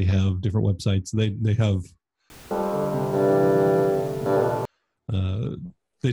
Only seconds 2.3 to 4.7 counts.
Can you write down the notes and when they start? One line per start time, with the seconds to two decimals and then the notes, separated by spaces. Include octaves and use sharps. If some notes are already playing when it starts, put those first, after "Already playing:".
2.51 F2 G3
2.72 D3
2.92 C3
3.12 G2 D3
3.28 E3
3.44 F3
3.59 E3
3.75 D3
3.90 C3
4.06 C3
4.21 G2 A#2
4.36 F2 C3